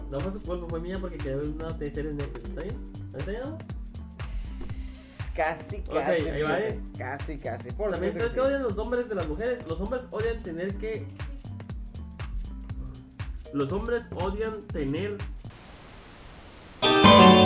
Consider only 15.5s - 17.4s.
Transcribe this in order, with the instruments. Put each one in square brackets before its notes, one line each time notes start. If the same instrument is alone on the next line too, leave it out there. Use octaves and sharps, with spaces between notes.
[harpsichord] D#4 G4 A4
[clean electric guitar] G2 A3 C6 [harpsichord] B4 D5
[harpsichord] F#3 A5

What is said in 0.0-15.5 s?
no fue su culpa, fue mía porque quedé en una serie en Netflix. ¿Está bien? ¿Está bien? Casi, casi. ahí va, ¿eh? Casi, casi. Por También, supuesto ¿sabes qué que sí. odian los hombres de las mujeres? Los hombres odian tener que. Los hombres odian tener